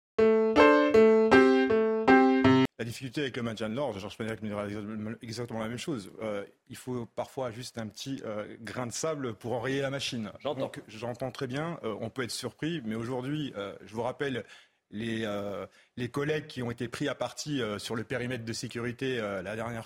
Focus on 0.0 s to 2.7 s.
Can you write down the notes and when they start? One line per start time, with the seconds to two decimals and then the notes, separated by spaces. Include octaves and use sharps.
0.18 A3
0.56 D4 A4 C5
0.94 A3
1.31 C4 G4
1.70 A3
2.08 C4 G4
2.44 C3